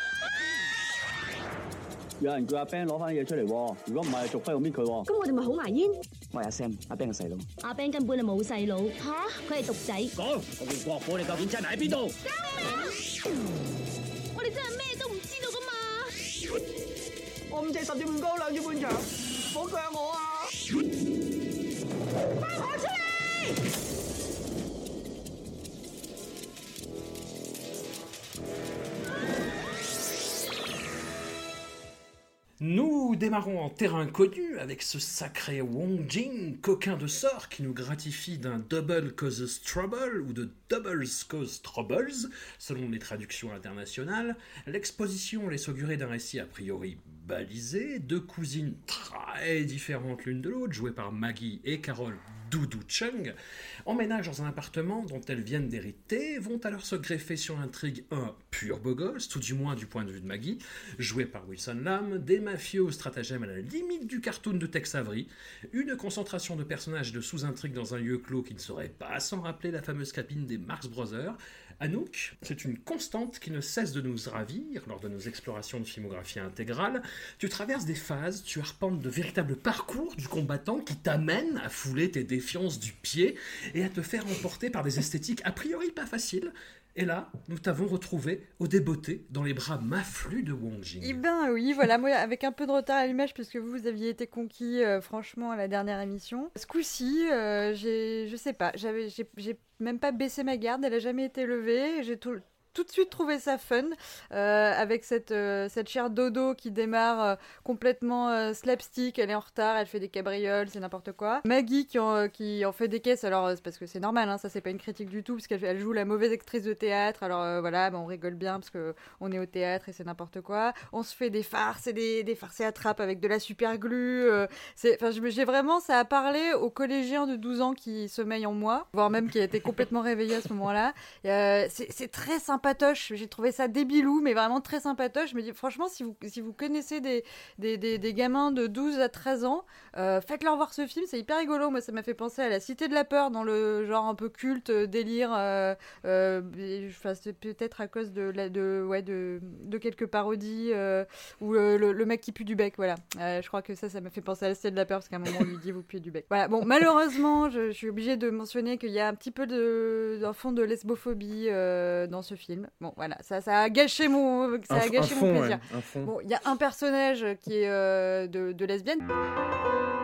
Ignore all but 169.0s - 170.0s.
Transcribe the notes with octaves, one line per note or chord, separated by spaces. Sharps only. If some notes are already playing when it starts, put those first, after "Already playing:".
Already playing: F2
F3 B4
D4 C5
C5
B3 B4